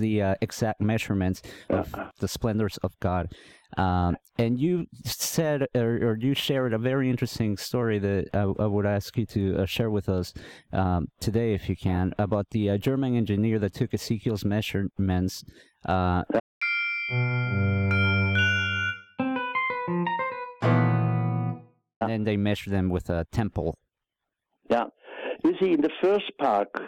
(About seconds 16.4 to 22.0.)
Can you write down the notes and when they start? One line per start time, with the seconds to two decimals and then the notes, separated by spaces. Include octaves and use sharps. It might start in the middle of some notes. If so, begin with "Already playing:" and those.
16.61 F6 C7 D7
17.10 B2
17.47 G2
17.91 F6 D7
18.35 F#6 F7
19.20 C4
19.36 B4
19.55 C6
19.70 B4
19.88 F3
20.07 A#5
20.19 C5
20.32 B4
20.62 A#2 D#3 E3 F#3 A3 B3